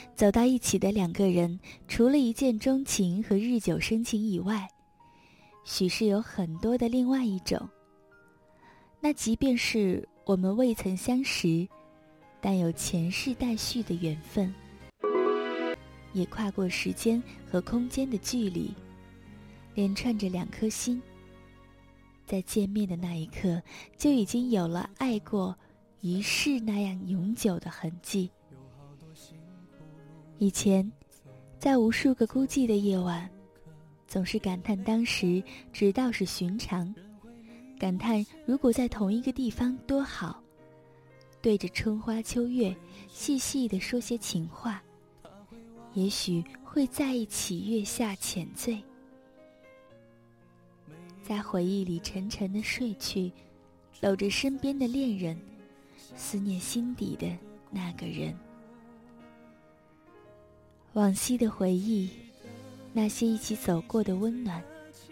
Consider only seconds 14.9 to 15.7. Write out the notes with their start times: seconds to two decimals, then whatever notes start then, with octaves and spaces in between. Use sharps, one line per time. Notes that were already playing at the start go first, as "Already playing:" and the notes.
15.04 B3 E4 G#4 B4
15.15 F#4
15.26 G#4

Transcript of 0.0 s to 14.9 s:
走到一起的两个人，除了一见钟情和日久生情以外，许是有很多的另外一种。那即便是我们未曾相识，但有前世待续的缘分，